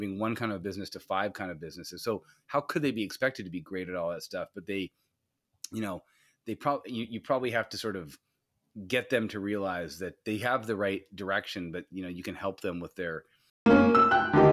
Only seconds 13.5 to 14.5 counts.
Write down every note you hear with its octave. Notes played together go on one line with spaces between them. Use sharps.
A#3 C#4
E6
G5 F#6
D3 D#3 D#4 G4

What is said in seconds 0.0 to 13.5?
being one kind of business to five kind of businesses. So how could they be expected to be great at all that stuff? But they you know they probably you, you probably have to sort of get them to realize that they have the right direction but you know you can help them with their